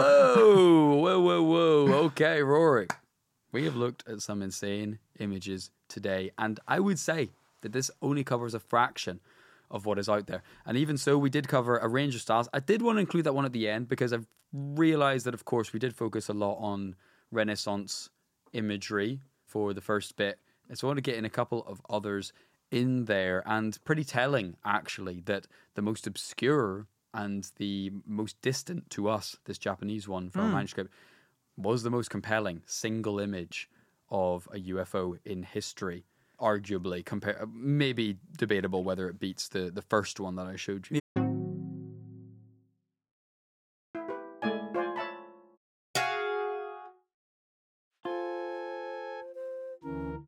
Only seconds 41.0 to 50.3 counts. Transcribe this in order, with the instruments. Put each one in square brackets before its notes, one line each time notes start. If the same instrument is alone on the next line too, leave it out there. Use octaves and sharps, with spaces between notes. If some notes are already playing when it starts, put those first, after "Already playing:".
[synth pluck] A2 D#3 F#3 C4 F#4
[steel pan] E4
G4 B4
G#3 A3 E4 D5 G#5
F4 C5 D5 G#5
C#5 E5 A5 B5
[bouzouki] F#4 G#4 F5
[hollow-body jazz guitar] F4 [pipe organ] A4 G#5 [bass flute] C5
[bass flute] C5
[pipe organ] D2 E3 A#4 [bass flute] C#4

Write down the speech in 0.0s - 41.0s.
Whoa, whoa, whoa, whoa. Okay, Rory. We have looked at some insane images today, and I would say that this only covers a fraction of what is out there. And even so, we did cover a range of styles. I did want to include that one at the end because I've realized that, of course, we did focus a lot on Renaissance imagery. for the first bit. So I want to get in a couple of others in there, and pretty telling actually that the most obscure and the most distant to us, this Japanese one from our manuscript, was the most compelling single image of a UFO in history. Arguably, compare maybe debatable whether it beats the the first one that I showed you.